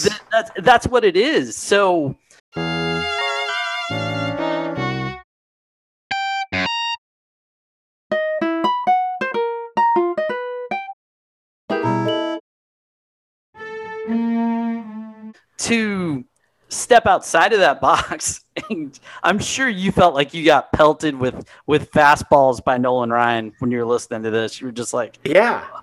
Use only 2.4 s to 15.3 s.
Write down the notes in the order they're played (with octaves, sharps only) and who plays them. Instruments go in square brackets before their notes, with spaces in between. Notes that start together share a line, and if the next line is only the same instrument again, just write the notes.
[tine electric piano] E2 [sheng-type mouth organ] G#4 [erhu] F5
[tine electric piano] C#5 A#5
[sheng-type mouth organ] B5 D6 [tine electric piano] F#6 G6
[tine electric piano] A1 [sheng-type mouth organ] C#4 D4
[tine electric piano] E3 [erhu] D#4
[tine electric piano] C2 [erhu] F#4
[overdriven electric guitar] G5
F#2
A#5
[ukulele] D#5
E4
B5
F#5
C5
A#4
A#5
F4
D#5
B4
G5
[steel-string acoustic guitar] A#3 E4 B4 [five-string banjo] G4 G#4 E5
[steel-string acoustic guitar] B2 G3 [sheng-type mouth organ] E4 [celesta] A#5
[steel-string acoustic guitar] A4 [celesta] D#5 F#7
[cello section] A4
A#3
A3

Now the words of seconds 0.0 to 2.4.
th- that's that's what it is. So